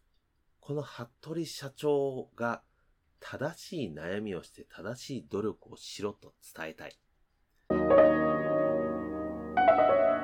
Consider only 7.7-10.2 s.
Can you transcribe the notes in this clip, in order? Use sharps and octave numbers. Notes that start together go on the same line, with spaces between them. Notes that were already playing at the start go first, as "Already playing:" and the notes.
Already playing: D#2 D#3 F#3 D#5
C#5
D#5
F#5
E5
D#5
C#5